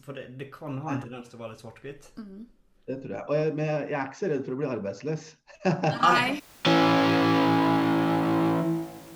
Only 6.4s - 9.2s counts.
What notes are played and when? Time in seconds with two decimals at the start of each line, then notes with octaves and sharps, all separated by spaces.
6.66 E3 C#4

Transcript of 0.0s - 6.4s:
For det, det kan ha en tendens til å være litt svart-hvitt. Mm. Det tror jeg. Og jeg, men jeg, er ikke så redd for å bli arbeidsløs. Nei.